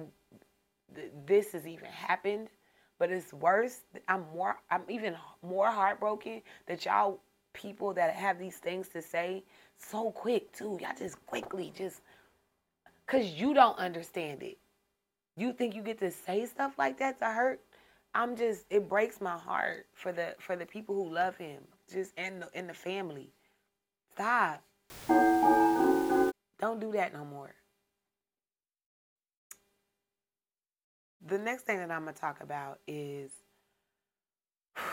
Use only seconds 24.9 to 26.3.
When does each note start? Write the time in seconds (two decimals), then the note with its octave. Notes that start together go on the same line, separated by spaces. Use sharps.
25.09 E4 A4 C#5 F#5
25.43 E4 A4 C#5 G#5
25.60 A#5
25.76 C#4 F#4 A4 C5
26.09 C#4 F#4 A4 C5